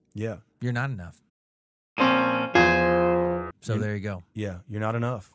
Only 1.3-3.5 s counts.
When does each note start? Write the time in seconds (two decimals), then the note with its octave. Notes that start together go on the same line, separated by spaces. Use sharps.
1.98 A#2 F3 C4 C#4 D#7
2.55 E2 F3 F4 C5 G#5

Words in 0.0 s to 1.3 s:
yeah. You're not enough.